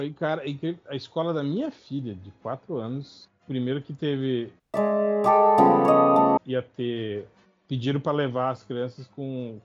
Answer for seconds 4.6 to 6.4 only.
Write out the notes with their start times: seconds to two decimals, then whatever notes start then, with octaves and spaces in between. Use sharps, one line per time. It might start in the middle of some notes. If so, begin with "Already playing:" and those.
4.74 G#3 D5 E5
5.24 G#3 G4 A4
5.58 C#3 F3 G3 B3
5.85 C#5 D#5
6.16 A3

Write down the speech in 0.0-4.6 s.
aí, cara, a escola da minha filha, de 4 anos, primeiro que teve,